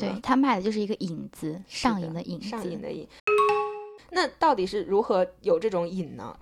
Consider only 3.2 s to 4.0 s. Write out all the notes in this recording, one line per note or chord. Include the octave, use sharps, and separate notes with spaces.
G#4
C#6
G#5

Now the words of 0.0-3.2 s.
对他卖的就是一个引子，上瘾的瘾，上瘾的瘾。